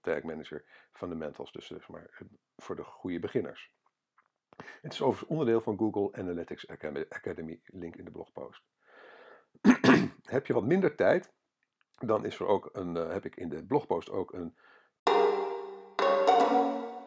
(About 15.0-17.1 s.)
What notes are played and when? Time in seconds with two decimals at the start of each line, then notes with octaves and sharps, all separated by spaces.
15.07 G3 G#4 A#4
15.99 G3 C#5
16.27 A#4 F#5
16.40 A#3 C#4 B4